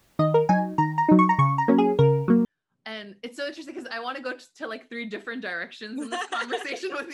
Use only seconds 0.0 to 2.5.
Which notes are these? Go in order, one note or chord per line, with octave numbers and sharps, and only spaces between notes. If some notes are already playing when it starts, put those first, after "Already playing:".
D#3 D#5
A#4
F#3 D#4 G#5
D#3 A#5
A#5
F#3 D#4
C#6
A#5
C#3 C#6
A#5
F#3 A#3 C#4
G#4
C#3 A#4
F#3 A#3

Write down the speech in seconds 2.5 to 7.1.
And it's so interesting because I want to go to, to like three different directions in this conversation with